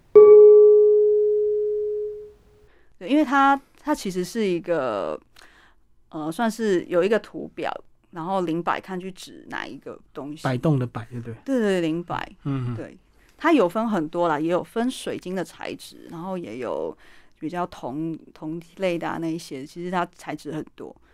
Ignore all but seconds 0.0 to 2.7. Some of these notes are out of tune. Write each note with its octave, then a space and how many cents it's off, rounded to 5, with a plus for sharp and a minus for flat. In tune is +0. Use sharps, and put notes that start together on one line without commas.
G#4 +20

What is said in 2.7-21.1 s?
对，因为它它其实是一个呃，算是有一个图表。然后零摆看去指哪一个东西？摆动的摆，对不对？对对，零摆，嗯，对，它有分很多啦，也有分水晶的材质，然后也有比较铜铜类的那一些，其实它材质很多，